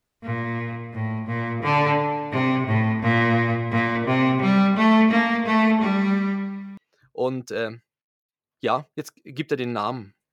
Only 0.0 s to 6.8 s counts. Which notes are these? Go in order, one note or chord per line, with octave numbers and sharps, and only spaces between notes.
A#2
A2
A#2
D3
C3
A2
A#2
A#2
C3
G3
A3
A#3
A3
G3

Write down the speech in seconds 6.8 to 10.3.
Und, ähm, ja, jetzt gibt er den Namen.